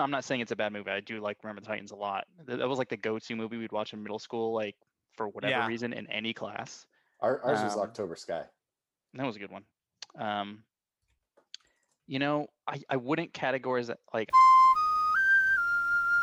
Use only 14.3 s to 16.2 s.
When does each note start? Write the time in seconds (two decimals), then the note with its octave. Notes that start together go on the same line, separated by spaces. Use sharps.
14.33 C6
14.74 D#6
15.15 G6
15.57 F6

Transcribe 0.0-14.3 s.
I'm not saying it's a bad movie. I do like Remember the Titans a lot. That that was like the go-to movie we'd watch in middle school, like for whatever Yeah. reason in any class. Our, ours was Um, October Sky. That was a good one. Um, you know, I, I wouldn't categorize it like